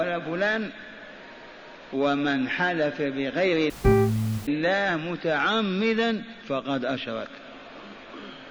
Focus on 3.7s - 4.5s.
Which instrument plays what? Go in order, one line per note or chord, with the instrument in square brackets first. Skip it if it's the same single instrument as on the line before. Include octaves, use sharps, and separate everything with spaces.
[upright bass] A2 [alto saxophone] G4